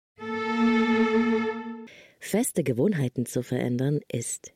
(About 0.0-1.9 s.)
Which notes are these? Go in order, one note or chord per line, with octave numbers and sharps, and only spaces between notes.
A#3 A4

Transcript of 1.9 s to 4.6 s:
Feste Gewohnheiten zu verändern ist